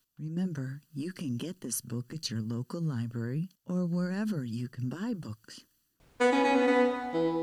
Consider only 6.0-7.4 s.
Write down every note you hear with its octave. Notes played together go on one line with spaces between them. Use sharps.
B3
C#4
C#4
B3
B3
E3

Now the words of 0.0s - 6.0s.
Remember, you can get this book at your local library or wherever you can buy books.